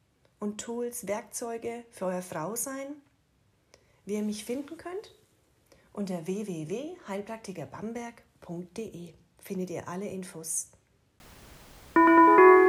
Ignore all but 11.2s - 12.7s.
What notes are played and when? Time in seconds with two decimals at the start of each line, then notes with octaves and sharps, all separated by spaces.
11.96 E4
12.07 E4
12.18 E4
12.27 G#4
12.38 F#4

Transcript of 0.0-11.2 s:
und Tools, Werkzeuge für euer Frausein, wie ihr mich finden könnt. Unter www.heilpraktikerbamberg.de findet ihr alle Infos.